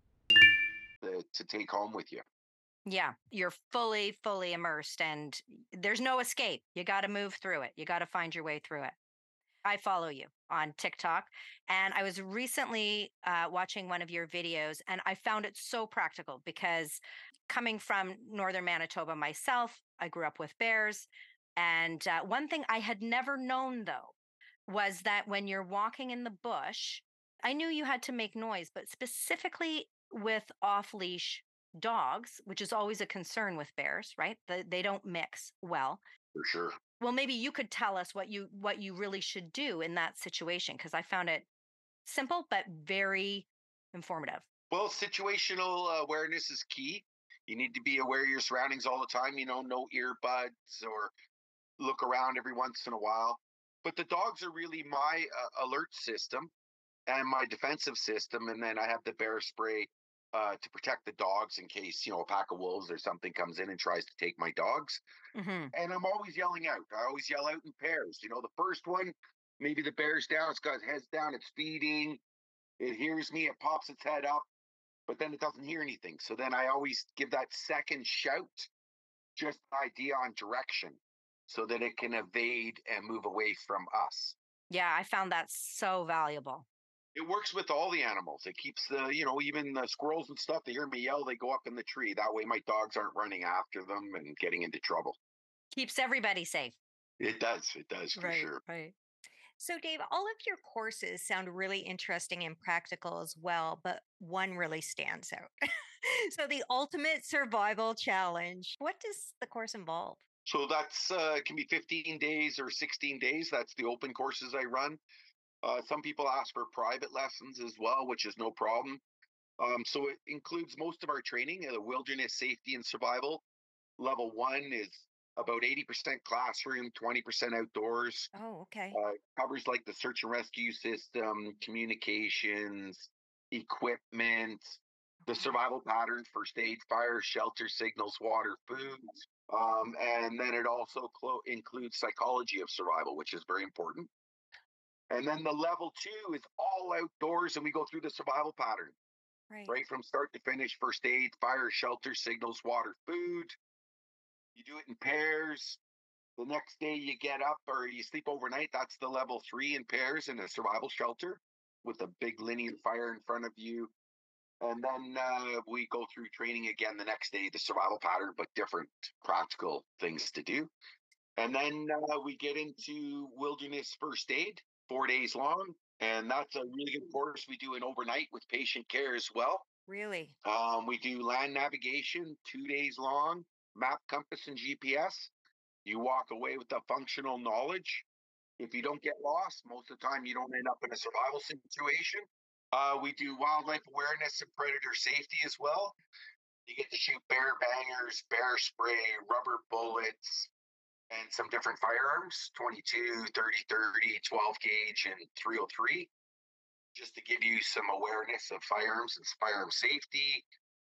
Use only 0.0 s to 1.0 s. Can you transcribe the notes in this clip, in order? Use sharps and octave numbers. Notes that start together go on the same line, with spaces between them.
F7
A6
D7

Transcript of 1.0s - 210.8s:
to, to take home with you. Yeah, you're fully, fully immersed and there's no escape. You got to move through it. You got to find your way through it. I follow you on TikTok. And I was recently uh, watching one of your videos and I found it so practical because coming from Northern Manitoba myself, I grew up with bears. And uh, one thing I had never known though was that when you're walking in the bush, I knew you had to make noise, but specifically with off leash dogs, which is always a concern with bears, right? The, they don't mix well. For sure well maybe you could tell us what you what you really should do in that situation because i found it simple but very informative. Well situational awareness is key. You need to be aware of your surroundings all the time you know no earbuds or look around every once in a while. But the dogs are really my uh, alert system and my defensive system and then i have the bear spray uh, to protect the dogs in case you know a pack of wolves or something comes in and tries to take my dogs. Mm-hmm. And I'm always yelling out. I always yell out in pairs. You know, the first one maybe the bear's down, it's got its head down, it's feeding, it hears me, it pops its head up, but then it doesn't hear anything. So then I always give that second shout just an idea on direction so that it can evade and move away from us. Yeah, I found that so valuable. It works with all the animals. It keeps the, you know, even the squirrels and stuff, they hear me yell, they go up in the tree. That way my dogs aren't running after them and getting into trouble. Keeps everybody safe. It does. It does for right, sure. right. So, Dave, all of your courses sound really interesting and practical as well, but one really stands out. so, the Ultimate Survival Challenge. What does the course involve? So that's uh, can be 15 days or 16 days. That's the open courses I run. Uh, some people ask for private lessons as well, which is no problem. Um, so it includes most of our training, uh, wilderness safety and survival. Level one is about 80% classroom, 20% outdoors. Oh, okay. Uh, covers like the search and rescue system, communications, equipment, the survival patterns, first aid, fire, shelter, signals, water, foods. Um, and then it also clo- includes psychology of survival, which is very important. And then the level two is all outdoors, and we go through the survival pattern Right. right from start to finish first aid, fire, shelter, signals, water, food. You do it in pairs. The next day you get up or you sleep overnight. That's the level three in pairs in a survival shelter with a big linear fire in front of you. And then uh, we go through training again the next day, the survival pattern, but different practical things to do. And then uh, we get into wilderness first aid, four days long. And that's a really good course. We do an overnight with patient care as well. Really? Um, we do land navigation, two days long, map, compass, and GPS. You walk away with the functional knowledge. If you don't get lost, most of the time you don't end up in a survival situation. Uh, we do wildlife awareness and predator safety as well. You get to shoot bear bangers, bear spray, rubber bullets, and some different firearms 22, 30, 30, 12 gauge, and 303 just to give you some awareness of firearms and firearm safety.